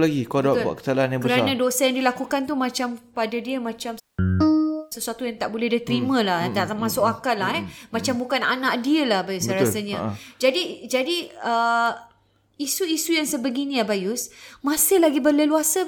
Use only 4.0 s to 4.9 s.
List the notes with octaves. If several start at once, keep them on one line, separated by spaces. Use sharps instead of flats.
F#2
D#4